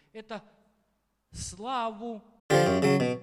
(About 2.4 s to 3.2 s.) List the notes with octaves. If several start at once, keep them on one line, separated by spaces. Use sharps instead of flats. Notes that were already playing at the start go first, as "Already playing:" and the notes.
D3 F3 F4 G4
F#2
C#3 F#3
B2